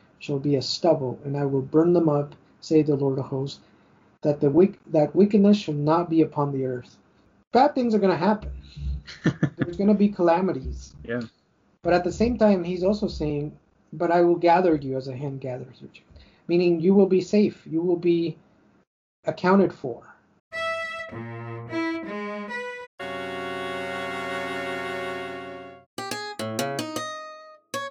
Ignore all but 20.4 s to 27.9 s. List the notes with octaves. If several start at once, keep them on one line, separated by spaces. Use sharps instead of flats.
E5
A#2
E4
G#3
B4
F#2 C3 C#4 F#4 C#5 F5
G4
G#4
A2
C#3
D#4
D#5
C#5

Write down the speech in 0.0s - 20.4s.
shall be as stubble, and I will burn them up, say the Lord of hosts, that the wick- that wickedness shall not be upon the earth. Bad things are going to happen. There's going to be calamities. Yeah. But at the same time, he's also saying, But I will gather you as a hen gathers her Meaning you will be safe. You will be accounted for.